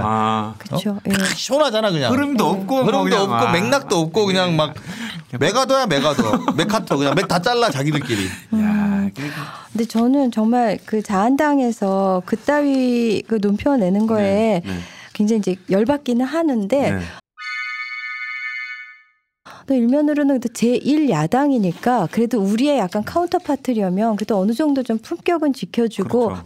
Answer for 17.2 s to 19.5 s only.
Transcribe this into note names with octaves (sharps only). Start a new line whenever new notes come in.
D#6 F#6 A6 C7 C#7